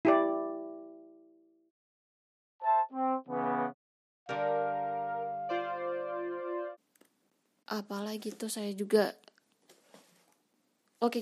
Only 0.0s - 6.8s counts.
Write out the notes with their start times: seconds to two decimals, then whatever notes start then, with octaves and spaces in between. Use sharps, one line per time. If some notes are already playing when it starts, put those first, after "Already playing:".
0.05 E4 G4 D5
2.62 C5 E5 A5
2.92 C4
3.28 C#3 E3 B3
4.29 D3 G3 A#4 F5
5.49 F4 C5 D5